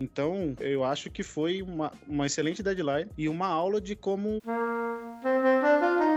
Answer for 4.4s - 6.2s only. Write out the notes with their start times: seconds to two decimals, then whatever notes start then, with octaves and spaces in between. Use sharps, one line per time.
4.47 A#3
5.24 C4
5.43 C4
5.63 D4
5.82 F4
6.00 D#4